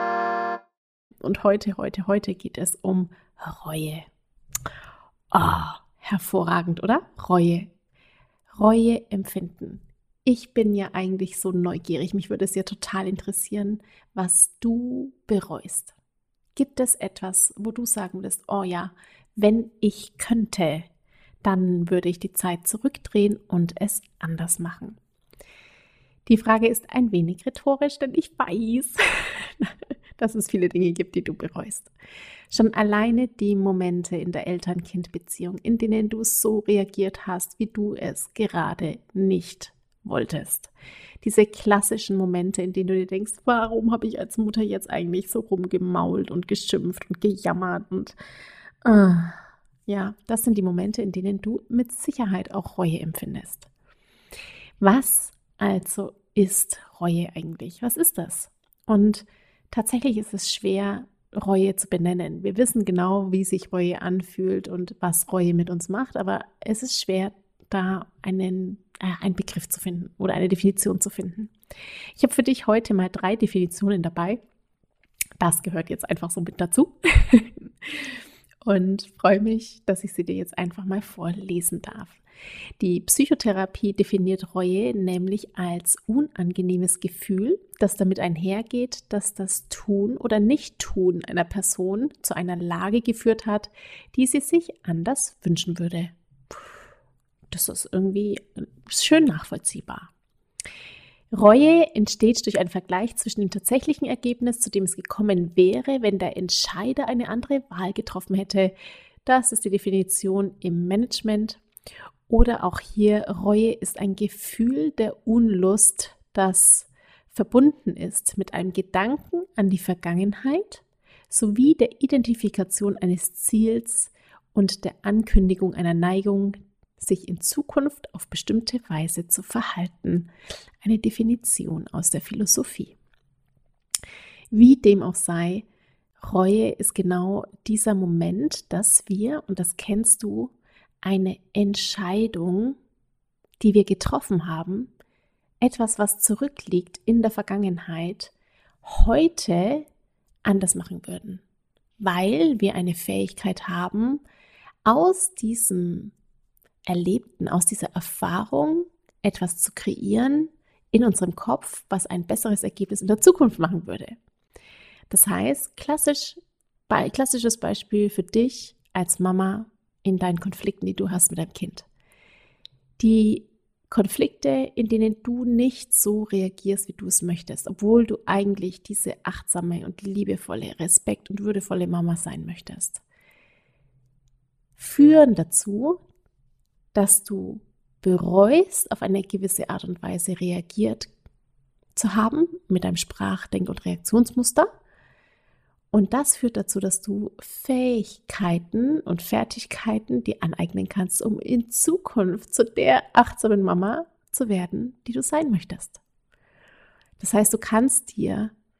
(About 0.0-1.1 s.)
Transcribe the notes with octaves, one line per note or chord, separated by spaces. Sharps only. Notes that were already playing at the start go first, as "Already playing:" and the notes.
Already playing: G3 A#3 F4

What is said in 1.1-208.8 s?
Und heute, heute, heute geht es um Reue. Oh, hervorragend, oder? Reue. Reue empfinden. Ich bin ja eigentlich so neugierig. Mich würde es ja total interessieren, was du bereust. Gibt es etwas, wo du sagen würdest, oh ja, wenn ich könnte, dann würde ich die Zeit zurückdrehen und es anders machen? Die Frage ist ein wenig rhetorisch, denn ich weiß, dass es viele Dinge gibt, die du bereust. Schon alleine die Momente in der Eltern-Kind-Beziehung, in denen du so reagiert hast, wie du es gerade nicht wolltest. Diese klassischen Momente, in denen du dir denkst, warum habe ich als Mutter jetzt eigentlich so rumgemault und geschimpft und gejammert und äh, ja, das sind die Momente, in denen du mit Sicherheit auch Reue empfindest. Was also ist Reue eigentlich? Was ist das? Und tatsächlich ist es schwer, Reue zu benennen. Wir wissen genau, wie sich Reue anfühlt und was Reue mit uns macht, aber es ist schwer, da einen, äh, einen Begriff zu finden oder eine Definition zu finden. Ich habe für dich heute mal drei Definitionen dabei. Das gehört jetzt einfach so mit dazu. und freue mich, dass ich sie dir jetzt einfach mal vorlesen darf. Die Psychotherapie definiert Reue nämlich als unangenehmes Gefühl, das damit einhergeht, dass das Tun oder Nicht-Tun einer Person zu einer Lage geführt hat, die sie sich anders wünschen würde. Das ist irgendwie schön nachvollziehbar. Reue entsteht durch einen Vergleich zwischen dem tatsächlichen Ergebnis, zu dem es gekommen wäre, wenn der Entscheider eine andere Wahl getroffen hätte. Das ist die Definition im Management. Oder auch hier, Reue ist ein Gefühl der Unlust, das verbunden ist mit einem Gedanken an die Vergangenheit sowie der Identifikation eines Ziels und der Ankündigung einer Neigung, sich in Zukunft auf bestimmte Weise zu verhalten. Eine Definition aus der Philosophie. Wie dem auch sei, Reue ist genau dieser Moment, dass wir, und das kennst du, eine Entscheidung, die wir getroffen haben, etwas, was zurückliegt in der Vergangenheit, heute anders machen würden, weil wir eine Fähigkeit haben, aus diesem Erlebten, aus dieser Erfahrung etwas zu kreieren in unserem Kopf, was ein besseres Ergebnis in der Zukunft machen würde. Das heißt, klassisch, klassisches Beispiel für dich als Mama in deinen Konflikten, die du hast mit deinem Kind. Die Konflikte, in denen du nicht so reagierst, wie du es möchtest, obwohl du eigentlich diese achtsame und liebevolle, respekt- und würdevolle Mama sein möchtest, führen dazu, dass du bereust, auf eine gewisse Art und Weise reagiert zu haben mit deinem Sprach-, Denk- und Reaktionsmuster. Und das führt dazu, dass du Fähigkeiten und Fertigkeiten dir aneignen kannst, um in Zukunft zu der achtsamen Mama zu werden, die du sein möchtest. Das heißt, du kannst dir